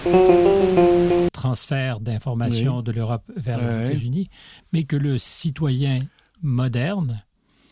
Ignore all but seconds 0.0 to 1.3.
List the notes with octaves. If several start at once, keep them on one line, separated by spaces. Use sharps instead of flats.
F3
F#3
F3
G3
F#3
F3
F3